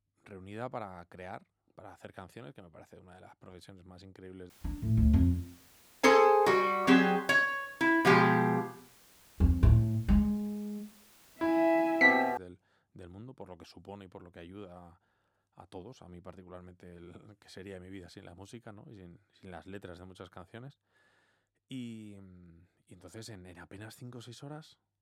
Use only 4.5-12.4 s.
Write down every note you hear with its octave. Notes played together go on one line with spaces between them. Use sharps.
D4
A2
D2
F2
G#4 A4 C5 G#5
G3 F#4
F#3 C4 G4 G#4
C#5
E4
B2 F3 G#3 G4
F2
A2
G#3
E4 E5 G#5
B2 C4 G4 B6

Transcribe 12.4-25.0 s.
del, mundo, por lo que supone y por lo que ayuda a, todos, a mí particularmente, el, que sería mi vida sin la música, ¿no? Y sin, sin las letras de muchas canciones. Y, entonces en, apenas 5 o 6 horas,